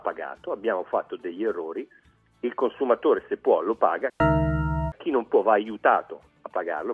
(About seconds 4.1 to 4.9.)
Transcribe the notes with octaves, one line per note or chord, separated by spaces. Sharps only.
C#2 D#3 E5 A#5 F6